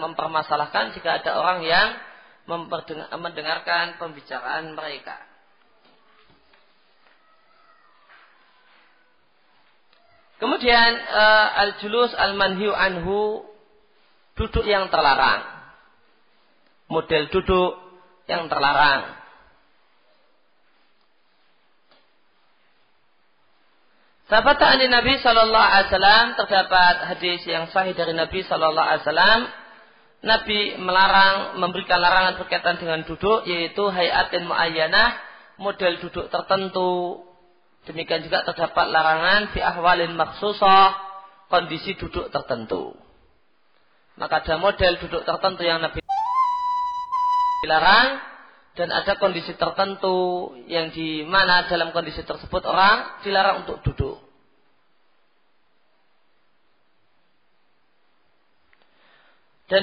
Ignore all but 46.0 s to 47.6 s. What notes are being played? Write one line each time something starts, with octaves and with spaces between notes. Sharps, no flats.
G5
A5
B5
C6
B5
C6
B5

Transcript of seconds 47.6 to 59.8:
larang dan ada kondisi tertentu yang di mana dalam kondisi tersebut orang dilarang untuk duduk. Dan